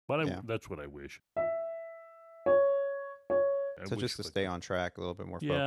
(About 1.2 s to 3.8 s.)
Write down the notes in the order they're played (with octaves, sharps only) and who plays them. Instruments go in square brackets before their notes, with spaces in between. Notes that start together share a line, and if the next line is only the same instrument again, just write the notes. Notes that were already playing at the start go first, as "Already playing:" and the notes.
[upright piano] E5
C#5
C#5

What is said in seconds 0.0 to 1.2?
But I, Yeah. that's what I wish.